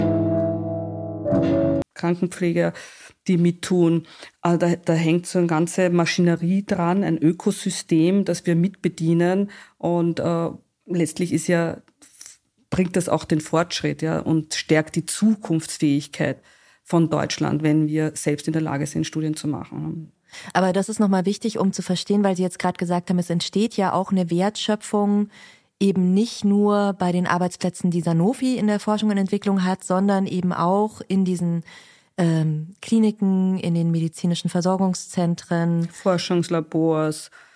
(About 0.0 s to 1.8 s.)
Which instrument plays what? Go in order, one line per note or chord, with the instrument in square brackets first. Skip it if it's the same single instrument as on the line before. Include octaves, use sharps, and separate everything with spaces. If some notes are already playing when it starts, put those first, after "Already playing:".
Already playing: [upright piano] G#2 E3 E5
D5
F#2 C#3 E3 E5
C#5